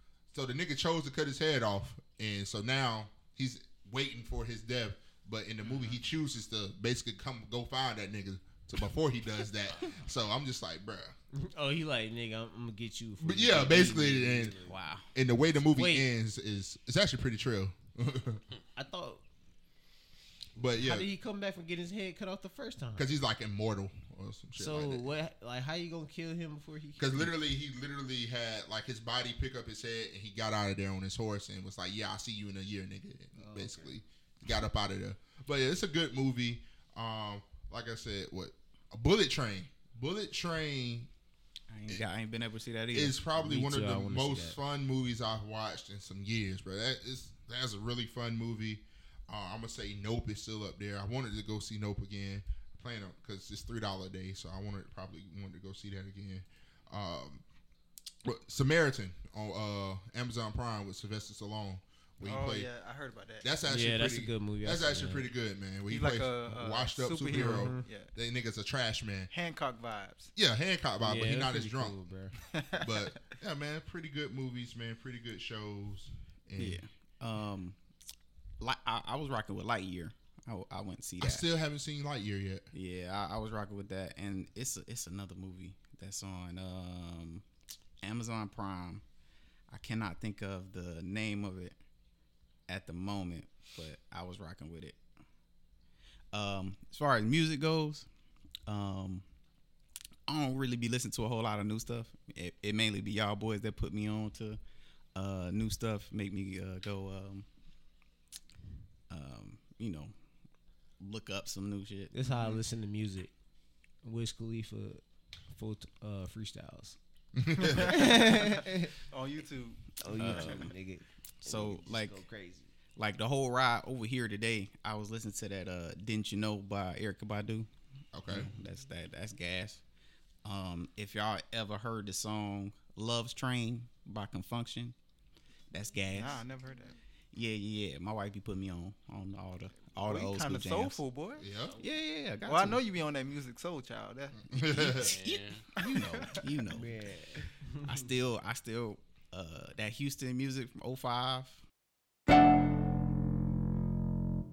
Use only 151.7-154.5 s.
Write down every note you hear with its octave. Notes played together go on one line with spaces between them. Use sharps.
F1 D4 E5 F#5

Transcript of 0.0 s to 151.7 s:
so the nigga chose to cut his head off, and so now he's waiting for his death. But in the movie, he mm-hmm. chooses to basically come go find that nigga. So before he does that, so I'm just like, bruh. Oh, he like nigga. I'm, I'm gonna get you. for But yeah, basically, me. and wow. and the way the movie Wait. ends is it's actually pretty trill. I thought. but yeah, How did he come back from getting his head cut off the first time? because he's like immortal or some shit So like that. what? Like, how you gonna kill him before he? Because literally, he literally had like his body pick up his head, and he got out of there on his horse and was like, "Yeah, I'll see you in a year, nigga." Oh, basically, got up out of there. But yeah, it's a good movie. Um, like I said, what a Bullet Train. Bullet Train I ain't, got, I ain't been able to see that either. It's probably Me one too, of the most fun movies I've watched in some years, bro. That is that's a really fun movie. Uh, I'm gonna say Nope is still up there. I wanted to go see Nope again. I plan on because it's three dollar a day, so I wanted probably wanted to go see that again. Um, but Samaritan on uh, Amazon Prime with Sylvester Stallone, where he Oh played. yeah, I heard about that. That's actually Yeah, that's pretty, a good movie. That's actually that. pretty good, man. Where he like plays a, a washed up superhero. superhero. Yeah. That nigga's a trash man. Hancock vibes. Yeah, Hancock vibes, Yeah, but he's that's not as drunk. cool, bro. but yeah, man, pretty good movies, man. Pretty good shows. And yeah. Um, like I, I was rocking with Lightyear. I, I went and see I still haven't seen Lightyear yet. Yeah, I, I was rocking with that, and it's a, it's another movie that's on um, Amazon Prime. I cannot think of the name of it at the moment, but I was rocking with it. Um, as far as music goes, um, I don't really be listening to a whole lot of new stuff. It, it mainly be y'all boys that put me on to uh, new stuff, make me uh, go, um, um, you know, look up some new shit. That's how I listen to music. Wiz Khalifa, full t- uh, freestyles. On YouTube. Oh, YouTube, nigga. So Nigga like go crazy. like the whole ride over here today, I was listening to that uh Didn't You Know by Erykah Badu. Okay. That's that that's gas. Um if y'all ever heard the song Love's Train by Con Funk Shun, that's gas. Nah, I never heard that. Yeah, yeah, yeah. My wife be putting me on on all the all the Well, old you kind of jams. soulful, boy. Yeah. Yeah, yeah, yeah. Got Well, I know you be on that Musiq Soulchild. That, Man. you know, you know. Yeah. I still, I still, uh, that Houston music from 05,